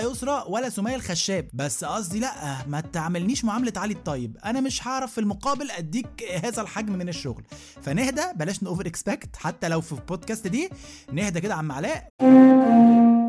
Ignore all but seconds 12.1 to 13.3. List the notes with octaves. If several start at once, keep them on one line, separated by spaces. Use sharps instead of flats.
C4
A#3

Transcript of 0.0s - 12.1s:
يسرى ولا سمية الخشاب. بس قصدي لا ما تعملنيش معاملة علي الطيب. أنا مش هعرف في المقابل أديك هذا الحجم من الشغل. فنهدى بلاش over expect حتى لو في البودكاست دي نهدى كده عم علاء.